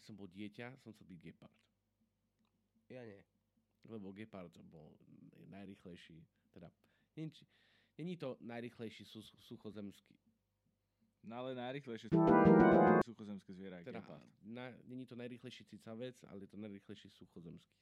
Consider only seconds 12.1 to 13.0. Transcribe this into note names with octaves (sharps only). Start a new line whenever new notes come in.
E3 G3 E4 G4 A4
G#3 A#3 D#4 G4 B4 F5
E3 F#3 G#3 A3 G4 A#4
B3 F4 F#5
F4 G#4 C5
A3 F#4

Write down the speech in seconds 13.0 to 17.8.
suchozemské zviera je teda, gepard. na, není to najrychlejší cicavec, ale je to najrychlejší suchozemský